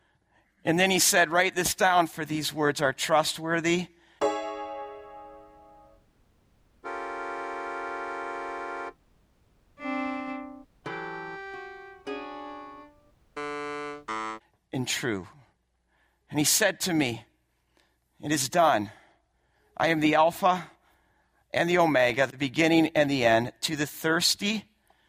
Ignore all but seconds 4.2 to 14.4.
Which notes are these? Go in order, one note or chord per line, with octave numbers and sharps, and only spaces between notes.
D#4 G#4 C#5 E5 G#5
C#4 F4 G4 A4 A#4
C4 D4
E3 F#3 G4 A4
F#4
C#4 D4 F#4 G#4
D3
A2